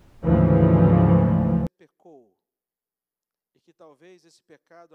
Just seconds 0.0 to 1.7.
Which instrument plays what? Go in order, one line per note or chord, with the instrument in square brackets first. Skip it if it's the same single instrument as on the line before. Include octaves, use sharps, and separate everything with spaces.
[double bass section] D2 G#2 C#3 E3 F3